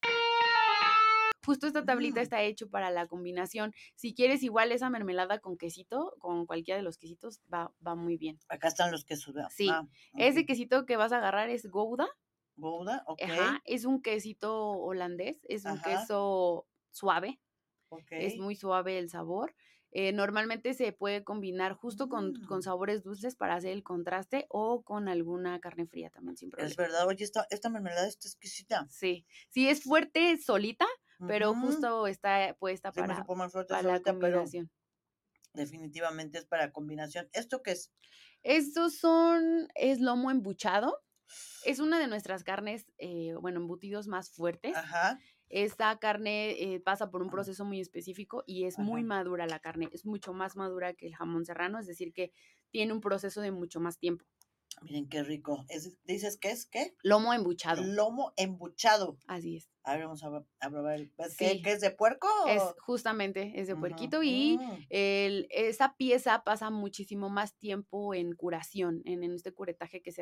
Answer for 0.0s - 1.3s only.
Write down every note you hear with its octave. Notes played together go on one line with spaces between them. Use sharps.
A#4
A#4
A4
G#4
A4